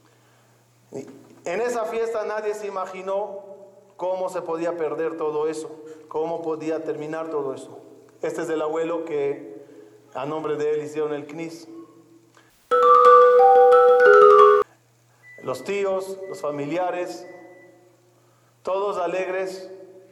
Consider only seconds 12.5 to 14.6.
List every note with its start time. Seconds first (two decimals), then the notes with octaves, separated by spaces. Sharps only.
12.71 B4 E6
12.83 D6
12.88 B4
12.95 D#6
13.05 B4 D6
13.22 B4
13.39 G5
13.55 B4
13.72 B4 E6
13.89 B4
14.00 F#6
14.05 G#4 F6
14.14 E6
14.22 G#4 D#6
14.30 D6
14.39 G#4 C#6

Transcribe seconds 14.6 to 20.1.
Los tíos, los familiares, todos alegres